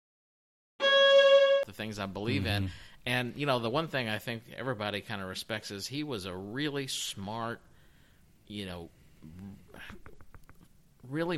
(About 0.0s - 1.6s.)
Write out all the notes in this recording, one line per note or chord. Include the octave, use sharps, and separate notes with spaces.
C#5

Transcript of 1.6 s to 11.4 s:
the things I believe mm-hmm. in." And you know, the one thing I think everybody kind of respects is he was a really smart, you know, really